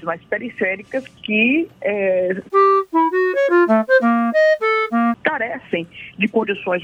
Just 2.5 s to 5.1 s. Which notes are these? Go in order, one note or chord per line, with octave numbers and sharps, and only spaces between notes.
G4
E4
F#4
C#5
F4
A3
C5
A#3
D#5
A4
A#3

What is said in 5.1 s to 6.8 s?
carecem de condições